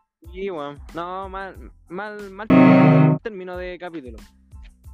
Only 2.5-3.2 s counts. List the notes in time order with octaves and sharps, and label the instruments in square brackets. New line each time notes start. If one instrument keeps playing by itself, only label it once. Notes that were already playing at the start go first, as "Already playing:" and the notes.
Already playing: [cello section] C3 D#3 F#3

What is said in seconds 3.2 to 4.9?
término de capítulo.